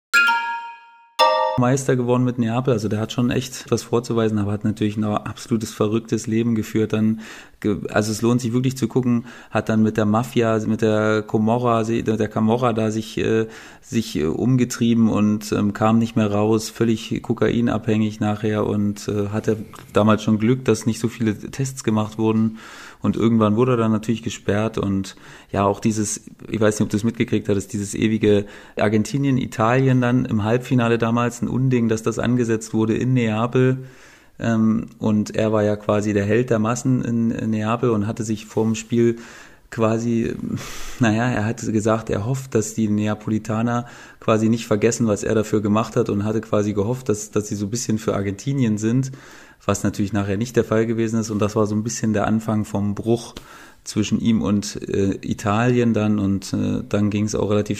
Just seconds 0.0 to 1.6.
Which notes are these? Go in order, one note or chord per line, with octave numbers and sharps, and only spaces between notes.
F6 G#6 D7 D#7 F7
A#5 G7
C5 D#5 A5 A#5 D6